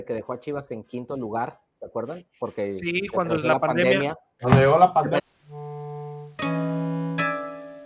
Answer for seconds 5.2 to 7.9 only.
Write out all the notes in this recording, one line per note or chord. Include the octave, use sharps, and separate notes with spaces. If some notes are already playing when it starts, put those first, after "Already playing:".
D3
E3 C#4 D#5
D5 E5 G#5